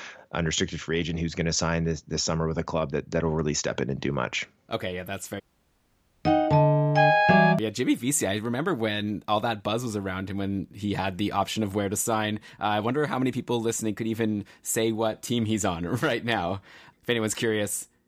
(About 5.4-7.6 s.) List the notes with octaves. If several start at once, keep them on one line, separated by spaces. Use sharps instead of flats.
D#4 D#5 F#5 G5
D3 D#5 A5
D#5 G5 G#5
E3 F#3 G3 D5 E5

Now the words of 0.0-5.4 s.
unrestricted free agent who's going to sign this this summer with a club that that'll really step in and do much Okay, yeah, that's fair.